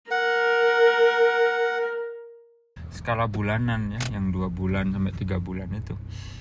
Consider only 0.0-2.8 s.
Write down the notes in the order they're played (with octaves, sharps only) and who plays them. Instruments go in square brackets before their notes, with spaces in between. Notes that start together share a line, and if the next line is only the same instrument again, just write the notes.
[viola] A#4 [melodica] F#5